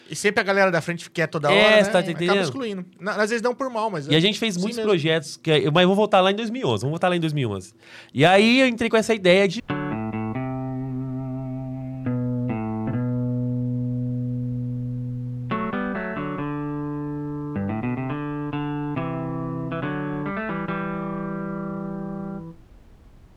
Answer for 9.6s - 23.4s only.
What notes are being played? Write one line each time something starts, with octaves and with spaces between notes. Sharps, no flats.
D3 F#3
A2
A2
C3
B2
A2
C3
B2
F#3 A3
G3 B3
F#3 A3
D3 F#3
D3
G2
A2
B2
C3
D3
D3
C3 E3
E3
D3 F#3
G3
A3
E3 G3
E3 G3